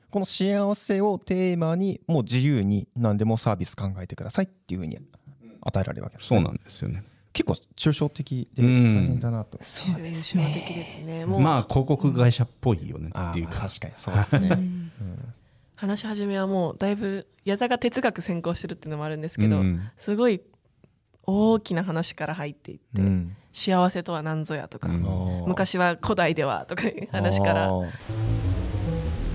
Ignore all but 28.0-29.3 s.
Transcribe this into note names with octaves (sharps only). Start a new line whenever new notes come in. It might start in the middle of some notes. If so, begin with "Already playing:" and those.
A2
A1
F#2
B1
G#2
E3
D#2
D#1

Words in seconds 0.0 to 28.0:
この幸せをテーマに、もう自由に何でもサービス考えてくださいっていうふうに与えられるわけです、ね。そうなんですよね。結構抽象的で大うん変だなと。そうですね。的ですね。もう、まあ、広告会社っぽいよねっていうか。確かにそうですね。話し始めはもう、だいぶ、矢座が哲学専攻してるっていうのもあるんですけど、うんすごい大きな話から入っていって、うん幸せとは何ぞやとか、うん昔は古代ではとかいう話から